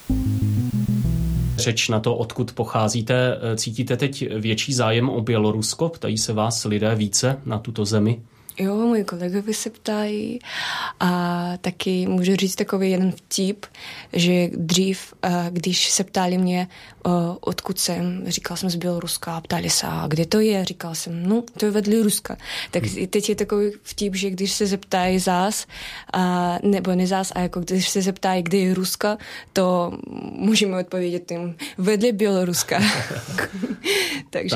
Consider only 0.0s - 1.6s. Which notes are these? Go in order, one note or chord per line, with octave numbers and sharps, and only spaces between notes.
G#1 C4
G#2
G#2
B2 B3
B2 G#3
B2 G#3
B1 E3
B1
B2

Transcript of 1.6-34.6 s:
řeč na to, odkud pocházíte, cítíte teď větší zájem o Bělorusko? Ptají se vás lidé více na tuto zemi? Jo, moji kolegovi se ptají a taky můžu říct takový jeden vtip, že dřív, když se ptali mě, odkud jsem, říkal jsem z Běloruska a ptali se, a kde to je? Říkal jsem, no, to je vedle Ruska. Tak hmm. teď je takový vtip, že když se zeptají zás, a, nebo ne zás, a jako když se zeptají, kde je Ruska, to můžeme odpovědět jim vedle Běloruska. Takže